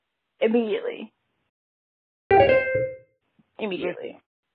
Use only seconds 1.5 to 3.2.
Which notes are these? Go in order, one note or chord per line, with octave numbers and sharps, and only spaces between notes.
G4
C#5
C5